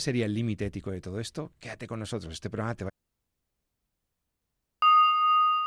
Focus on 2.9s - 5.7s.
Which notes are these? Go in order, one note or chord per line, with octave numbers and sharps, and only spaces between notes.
D#6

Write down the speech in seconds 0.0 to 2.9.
sería el límite ético de todo esto, quédate con nosotros, este programa te va